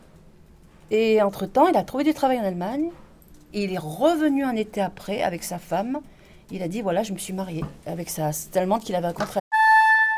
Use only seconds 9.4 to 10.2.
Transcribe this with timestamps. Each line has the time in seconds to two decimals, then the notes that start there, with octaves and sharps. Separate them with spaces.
9.53 A5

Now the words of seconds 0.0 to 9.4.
Et entre-temps, il a trouvé du travail en Allemagne. Il est revenu un été après avec sa femme. Il a dit, voilà, je me suis marié avec sa cette Allemande qu'il avait rencontrée